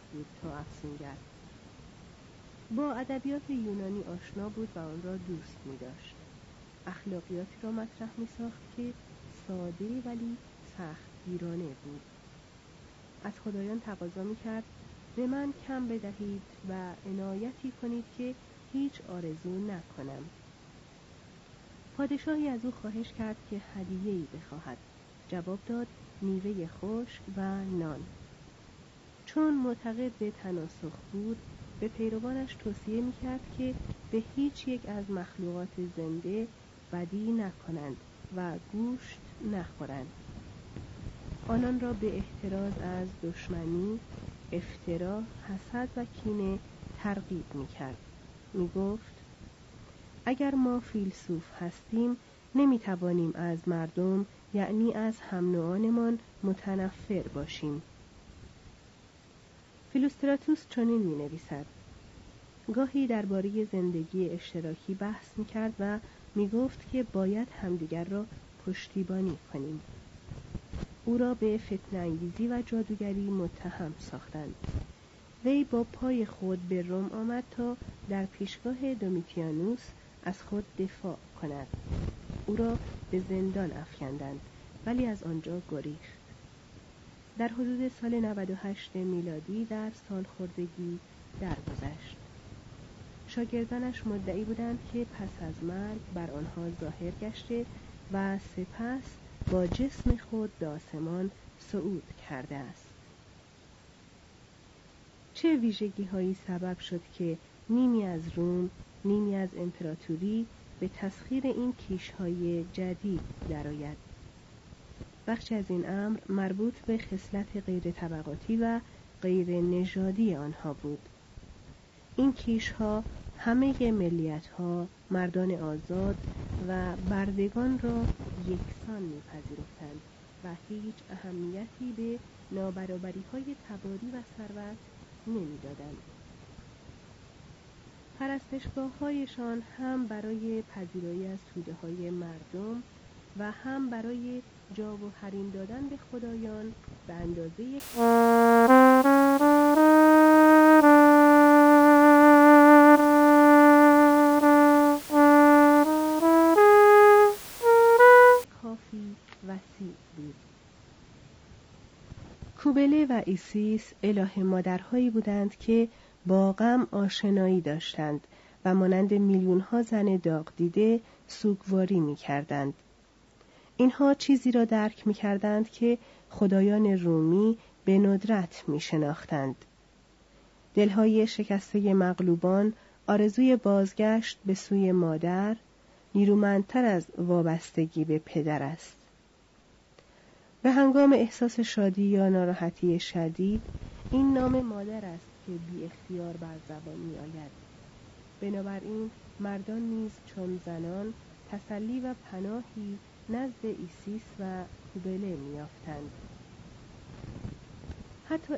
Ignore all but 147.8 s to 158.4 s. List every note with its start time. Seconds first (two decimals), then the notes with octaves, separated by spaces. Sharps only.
147.97 A#3
148.68 C4
149.04 C#4
149.40 D4
149.76 D#4
150.82 D4
152.97 D4
154.41 D4
155.13 D4
155.85 D#4
156.20 E4
156.56 G#4
157.63 A#4
157.99 B4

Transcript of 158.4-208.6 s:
کافی وسیع بود کوبله و ایسیس الهه مادرهایی بودند که با غم آشنایی داشتند و مانند میلیون ها زن داغ دیده سوگواری می کردند. اینها چیزی را درک می کردند که خدایان رومی به ندرت می شناختند. دلهای شکسته مغلوبان آرزوی بازگشت به سوی مادر نیرومندتر از وابستگی به پدر است. به هنگام احساس شادی یا ناراحتی شدید این نام مادر است که بی اختیار بر زبان می آید. بنابراین مردان نیز چون زنان تسلی و پناهی نزد ایسیس و کوبله می‌یافتند حتی